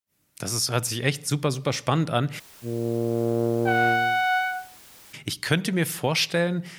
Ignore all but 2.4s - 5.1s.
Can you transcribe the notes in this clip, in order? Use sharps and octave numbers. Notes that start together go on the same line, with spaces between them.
A#2
F#5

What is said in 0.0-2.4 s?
Das ist, hört sich echt super, super spannend an.